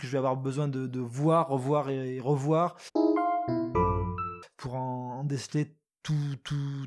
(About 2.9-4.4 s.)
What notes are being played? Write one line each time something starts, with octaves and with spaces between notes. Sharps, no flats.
D#4 E4 G#4
F5 C6
B2 E4
A1 F#2 F3 A4 B5 D6
E6